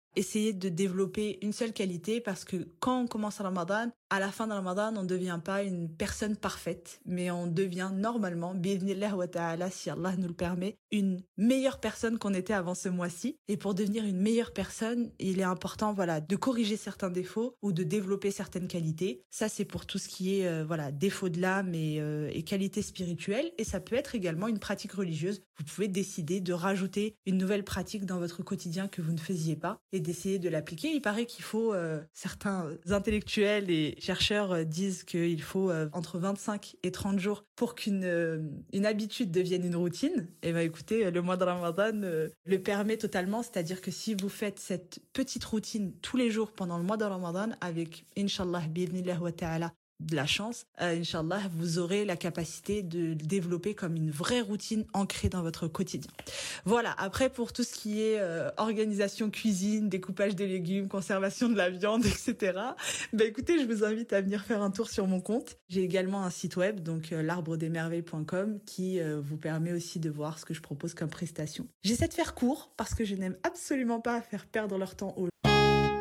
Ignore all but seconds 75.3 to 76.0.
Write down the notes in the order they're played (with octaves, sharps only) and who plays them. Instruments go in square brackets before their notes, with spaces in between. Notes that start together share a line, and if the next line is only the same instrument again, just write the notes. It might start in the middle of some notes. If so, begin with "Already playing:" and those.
[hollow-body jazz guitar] C#2 [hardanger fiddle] G#4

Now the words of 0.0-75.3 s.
Essayez de développer une seule qualité parce que quand on commence à Ramadan, à la fin de Ramadan, on ne devient pas une personne parfaite, mais on devient normalement, wa ta'ala, si Allah nous le permet, une meilleure personne qu'on était avant ce mois-ci. Et pour devenir une meilleure personne, il est important, voilà, de corriger certains défauts ou de développer certaines qualités. Ça, c'est pour tout ce qui est, euh, voilà, défaut de l'âme et, euh, et qualité spirituelle. Et ça peut être également une pratique religieuse. Vous pouvez décider de rajouter une nouvelle pratique dans votre quotidien que vous ne faisiez pas et d'essayer de l'appliquer. Il paraît qu'il faut, euh, certains intellectuels et chercheurs euh, disent qu'il faut euh, entre 25 et 30 jours pour qu'une euh, une habitude devienne une routine. Et ben écoutez, le mois de Ramadan le permet totalement, c'est-à-dire que si vous faites cette petite routine tous les jours pendant le mois de Ramadan avec inshallah wa ta'ala de la chance, euh, Inch'Allah, vous aurez la capacité de développer comme une vraie routine ancrée dans votre quotidien. Voilà, après pour tout ce qui est euh, organisation cuisine, découpage des légumes, conservation de la viande, etc., bah écoutez, je vous invite à venir faire un tour sur mon compte. J'ai également un site web, donc euh, l'arbredesmerveilles.com, qui euh, vous permet aussi de voir ce que je propose comme prestation. J'essaie de faire court parce que je n'aime absolument pas faire perdre leur temps aux